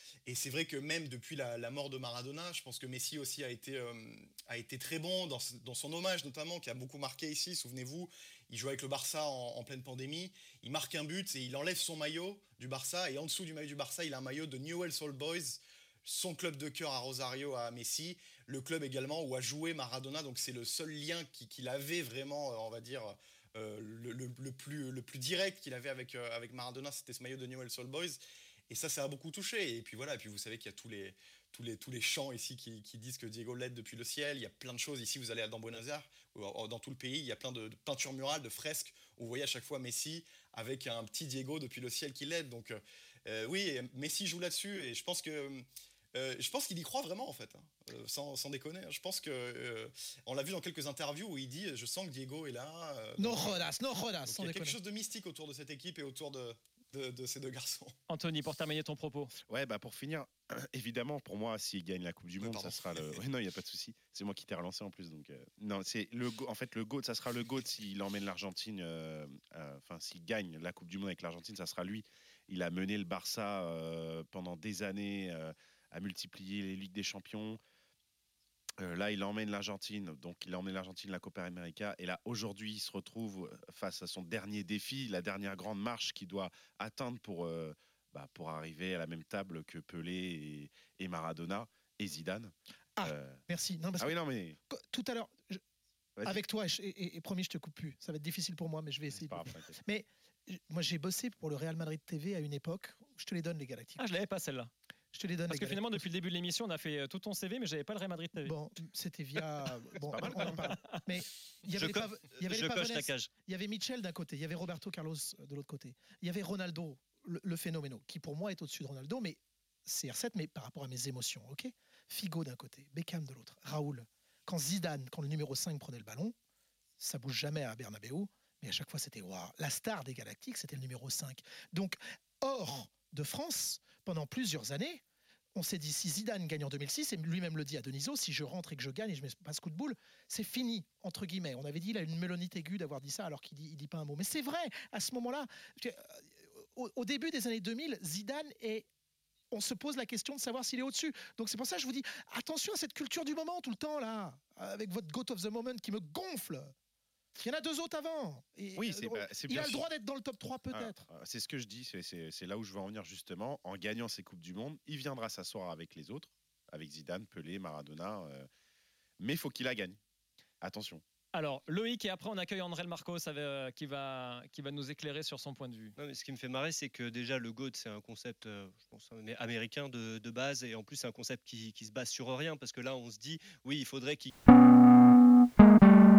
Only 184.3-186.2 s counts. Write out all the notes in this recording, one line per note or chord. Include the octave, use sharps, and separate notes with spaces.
B2 B3 C#4
G#3 A#3
G3 A3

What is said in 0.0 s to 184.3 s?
Et c'est vrai que même depuis la, mort de Maradona, je pense que Messi aussi a été, très bon dans, son hommage, notamment, qui a beaucoup marqué ici. Souvenez-vous, il jouait avec le Barça en, en, pleine pandémie. Il marque un but et il enlève son maillot du Barça. Et en dessous du maillot du Barça, il a un maillot de Newell's Old Boys son club de cœur à Rosario, à Messi, le club également où a joué Maradona. Donc c'est le seul lien qu'il avait vraiment, euh, on va dire, euh, le, plus, le plus direct qu'il avait avec, euh, avec Maradona, c'était ce maillot de Newell's Old Boys. Et ça, ça a beaucoup touché. Et puis voilà, et puis vous savez qu'il y a tous les, tous les, tous les chants ici qui, disent que Diego l'aide depuis le ciel. Il y a plein de choses. Ici, vous allez dans Buenos Aires, dans tout le pays, il y a plein de, peintures murales, de fresques, où vous voyez à chaque fois Messi avec un petit Diego depuis le ciel qui l'aide. Donc oui, Messi joue là-dessus. Et je pense que euh, je pense qu'il y croit vraiment en fait, hein. euh, sans, déconner. Hein. Je pense que euh, on l'a vu dans quelques interviews où il dit je sens que Diego est là. no jodas, no jodas. Il y a quelque chose de mystique autour de cette équipe et autour de de, de ces deux garçons. Anthony, pour terminer ton propos. Ouais, bah pour finir, évidemment, pour moi, s'il gagne la Coupe du Monde, pardon. ça sera le. Ouais, non, il n'y a pas de souci. C'est moi qui t'ai relancé en plus. Donc, euh, non, c'est le. go- En fait, le GOAT, ça sera le GOAT s'il emmène l'Argentine. euh, euh, Enfin, s'il gagne la Coupe du Monde avec l'Argentine, ça sera lui. Il a mené le Barça euh, pendant des années, euh, à multiplier les Ligues des Champions. Euh, là, il emmène l'Argentine, donc il emmène l'Argentine la Copa América. Et là, aujourd'hui, il se retrouve face à son dernier défi, la dernière grande marche qu'il doit atteindre pour, euh, bah, pour arriver à la même table que Pelé et, et Maradona et Zidane. Ah, Euh, Merci. Non, parce ah oui, non, mais. tout à l'heure, je- avec toi, et, et- et promis, je te coupe plus. Ça va être difficile pour moi, mais je vais essayer. grave. Mais moi, j'ai bossé pour le Real Madrid TV à une époque. Je te les donne, les Galactiques. Ah, je l'avais pas celle-là. Je te les donne, Parce que finalement, depuis le début de l'émission, on a fait euh, tout ton CV, mais j'avais pas le Real Madrid TV. Bon, c'était via. Bon, pas mal, on en parle. Mais il y avait Je les Pav- il y avait Je les la cage. il y avait Mitchell d'un côté, il y avait Roberto Carlos euh, de l'autre côté, il y avait Ronaldo, le, le phénoméno, qui pour moi est au-dessus de Ronaldo, mais CR7, mais par rapport à mes émotions, ok? Figo d'un côté, Beckham de l'autre, Raoul. Quand Zidane, quand le numéro 5 prenait le ballon, ça bouge jamais à Bernabeu, mais à chaque fois c'était waouh. La star des Galactiques, c'était le numéro 5. Donc, hors de France, pendant plusieurs années, on s'est dit si Zidane gagne en 2006, et lui-même le dit à Deniso, si je rentre et que je gagne et je mets pas ce coup de boule, c'est fini, entre guillemets. On avait dit, il a une mélonite aiguë d'avoir dit ça alors qu'il dit, il dit pas un mot. Mais c'est vrai, à ce moment-là, euh, au, au début des années 2000, Zidane est. On se pose la question de savoir s'il est au-dessus. Donc c'est pour ça que je vous dis attention à cette culture du moment tout le temps là, avec votre goat of the moment qui me gonfle. Il y en a deux autres avant. Et, Oui, euh, c'est pas- c'est il bien a le sûr. droit d'être dans le top 3 peut-être. Ah, ah, c'est ce que je dis, c'est- là où je veux en venir justement. En gagnant ces Coupes du Monde, il viendra s'asseoir avec les autres, avec Zidane, Pelé, Maradona. euh, mais il faut qu'il la gagne. Attention. Alors, Loïc, et après, on accueille André Marcos euh, qui, va, qui va nous éclairer sur son point de vue. Non, mais ce qui me fait marrer, c'est que déjà le GOAT, c'est un concept, euh, je pense, amé- américain de, de base, et en plus c'est un concept qui, qui se base sur rien, parce que là, on se dit, oui, il faudrait qu'il